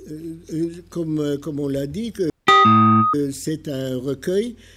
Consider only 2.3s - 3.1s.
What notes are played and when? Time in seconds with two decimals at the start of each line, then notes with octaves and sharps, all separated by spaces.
2.48 G4 D#6
2.65 A2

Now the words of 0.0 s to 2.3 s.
comme, comme on l'a dit,